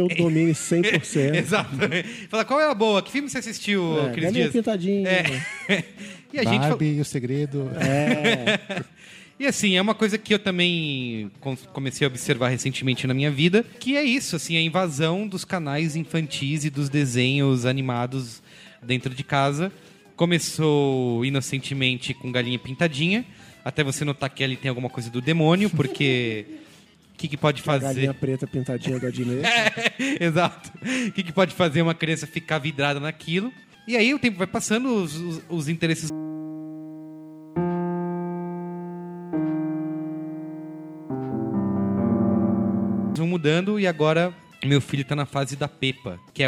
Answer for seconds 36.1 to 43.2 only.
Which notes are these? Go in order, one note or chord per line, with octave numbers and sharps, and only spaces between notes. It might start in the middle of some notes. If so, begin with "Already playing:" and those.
Already playing: D#3
F3
D#3
C3
A2
G2
G2
A#2
A2
G2
A2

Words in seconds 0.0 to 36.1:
eu domine 100%. Exato. Fala, qual é a boa? Que filme você assistiu, É, Cris galinha Dias? pintadinha. É. e a gente Barbie e o segredo. É. E assim, é uma coisa que eu também com- comecei a observar recentemente na minha vida, que é isso, assim, a invasão dos canais infantis e dos desenhos animados dentro de casa. Começou inocentemente com Galinha Pintadinha, até você notar que ali tem alguma coisa do demônio, porque que, que pode A fazer? galinha preta pintadinha do Adnet. Exato. O que, que pode fazer uma criança ficar vidrada naquilo? E aí o tempo vai passando, os, os- os interesses